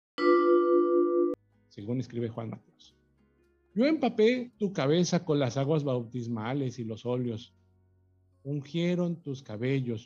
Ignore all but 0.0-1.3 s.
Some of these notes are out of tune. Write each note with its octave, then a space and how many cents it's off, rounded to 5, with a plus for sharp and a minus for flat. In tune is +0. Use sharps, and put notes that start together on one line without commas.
D4 +0 F4 +0 B4 +0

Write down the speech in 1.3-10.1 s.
según escribe Juan Mateos. Yo empapé tu cabeza con las aguas bautismales y los óleos. Ungieron tus cabellos.